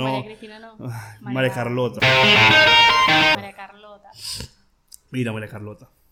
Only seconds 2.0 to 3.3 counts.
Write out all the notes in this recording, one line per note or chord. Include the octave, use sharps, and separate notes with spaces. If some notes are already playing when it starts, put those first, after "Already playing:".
C3
G#3
A2
D#4
A#4
C6
D#3
D#4